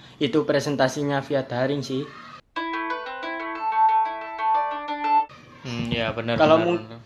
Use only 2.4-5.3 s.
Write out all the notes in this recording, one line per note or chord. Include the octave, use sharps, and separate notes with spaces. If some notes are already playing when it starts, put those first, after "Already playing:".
E4
A3
B4
C4
E4
A3
A4
A3
A3
E4
A4
A3
D5
D4
D4
A4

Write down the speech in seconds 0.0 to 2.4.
itu presentasinya via daring sih